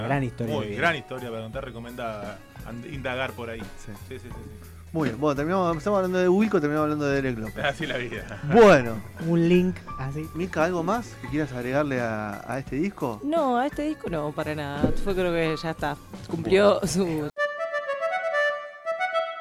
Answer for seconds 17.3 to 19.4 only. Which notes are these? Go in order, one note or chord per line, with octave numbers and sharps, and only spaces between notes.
D5
E5
D5
C#5
E5
F#5
E5
D5
E5
F#5
E5